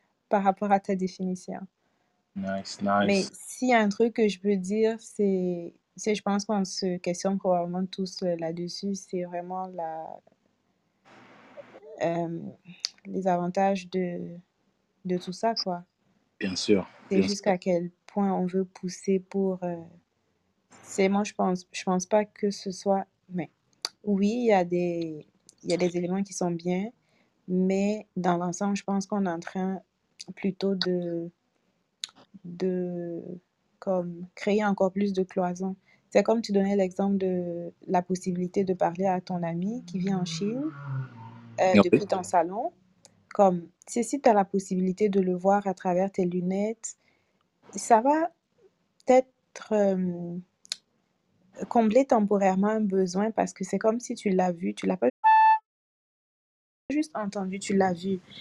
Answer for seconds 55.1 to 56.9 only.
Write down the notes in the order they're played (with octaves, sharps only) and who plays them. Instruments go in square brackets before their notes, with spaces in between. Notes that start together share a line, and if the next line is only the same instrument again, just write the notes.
[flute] A5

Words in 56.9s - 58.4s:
juste entendu, tu l'as vu.